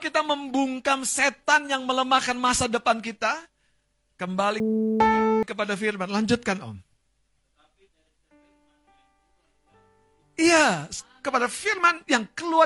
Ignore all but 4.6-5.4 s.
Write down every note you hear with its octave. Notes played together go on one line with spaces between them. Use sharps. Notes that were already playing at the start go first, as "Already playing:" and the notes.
Already playing: A3
A4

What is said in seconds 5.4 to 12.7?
kepada firman. Lanjutkan om. Iya, kepada firman yang keluar